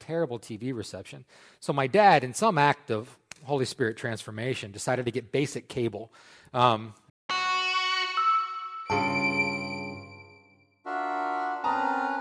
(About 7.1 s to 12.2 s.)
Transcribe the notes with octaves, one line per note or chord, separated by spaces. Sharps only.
F#4
E6
G2 C#3 F4 G#4 A5 D7
D4 F4 F#4 A#4 E5
C4 C#4 A#4 B4 A5 A#5 D#6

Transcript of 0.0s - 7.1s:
terrible TV reception. So my dad, in some act of Holy Spirit transformation, decided to get basic cable. Um,